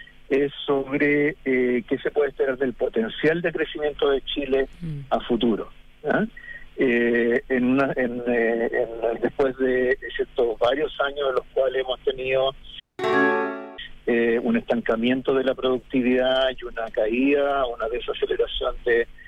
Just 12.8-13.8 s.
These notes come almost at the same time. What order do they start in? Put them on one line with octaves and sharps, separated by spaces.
F#4 A3 G4 C#4